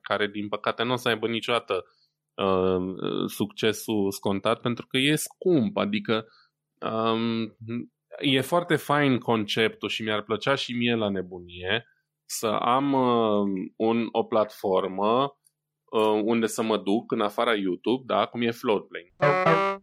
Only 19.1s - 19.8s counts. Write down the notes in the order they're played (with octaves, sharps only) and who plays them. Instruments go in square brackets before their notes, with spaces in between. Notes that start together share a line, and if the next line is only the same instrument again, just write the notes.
[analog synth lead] D3 [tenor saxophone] F#3
[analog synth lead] E3 [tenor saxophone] G3